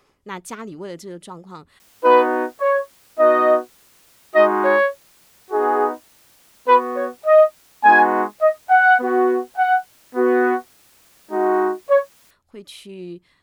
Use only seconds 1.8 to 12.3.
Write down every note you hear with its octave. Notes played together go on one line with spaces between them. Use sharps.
B3 D#4 F#4 B4
C#5
B3 D#4 F#4 D#5
G#3 D#4 F#4 D#5
C#5
B3 D#4 F#4 G#4
B3 F#4 B4
C#5
D#5
G#3 B3 D#4 F#4 G#5
D#5
F#5
B3 F#4
F#5
B3 F#4
G#3 D#4 F#4
C#5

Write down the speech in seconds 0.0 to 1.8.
那家里为了这个状况